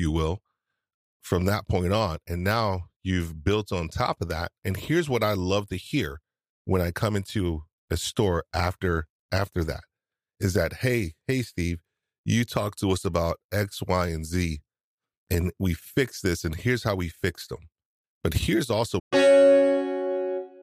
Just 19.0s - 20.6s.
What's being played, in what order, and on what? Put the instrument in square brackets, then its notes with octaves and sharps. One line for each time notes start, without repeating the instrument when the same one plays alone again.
[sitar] C#4 F#4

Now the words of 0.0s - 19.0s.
you will, from that point on. And now you've built on top of that. And here's what I love to hear when I come into store after, after that is that, Hey, hey, Steve, you talked to us about X, Y, and Z and we fixed this and here's how we fixed them. But here's also